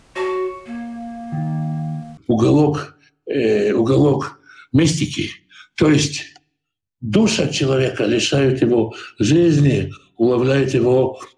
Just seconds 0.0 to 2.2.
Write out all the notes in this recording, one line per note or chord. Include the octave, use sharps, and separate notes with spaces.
F#4 C#5 A5
A#3
D#3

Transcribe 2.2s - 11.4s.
уголок, уголок мистики. То есть душа человека лишает его жизни, уловляет его